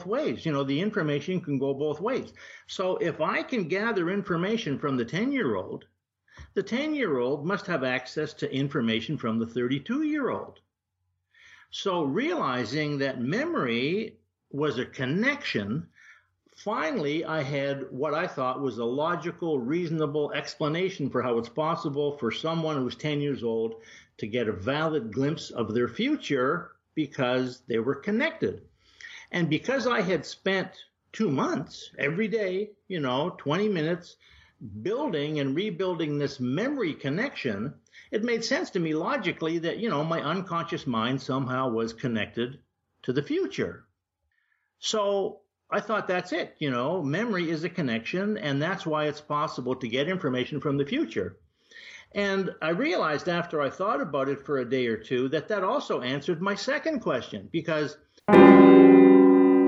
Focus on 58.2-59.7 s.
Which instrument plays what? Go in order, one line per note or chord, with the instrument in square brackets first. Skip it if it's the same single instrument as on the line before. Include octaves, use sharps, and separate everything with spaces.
[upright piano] G#3
[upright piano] F3 G3 [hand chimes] C#4 F#4 B4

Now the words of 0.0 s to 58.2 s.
ways. You know, the information can go both ways. So if I can gather information from the 10 year old, the 10 year old must have access to information from the 32 year old. So realizing that memory was a connection, finally I had what I thought was a logical, reasonable explanation for how it's possible for someone who's 10 years old to get a valid glimpse of their future because they were connected. And because I had spent two months every day, you know, 20 minutes building and rebuilding this memory connection, it made sense to me logically that, you know, my unconscious mind somehow was connected to the future. So I thought that's it. You know, memory is a connection, and that's why it's possible to get information from the future. And I realized after I thought about it for a day or two that that also answered my second question because